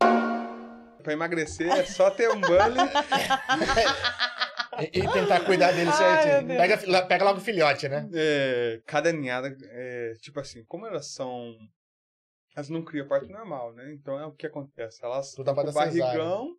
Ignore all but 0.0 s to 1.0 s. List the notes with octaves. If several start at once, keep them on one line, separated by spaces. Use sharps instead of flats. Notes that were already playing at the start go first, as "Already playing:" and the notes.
A#3 D#4 F#4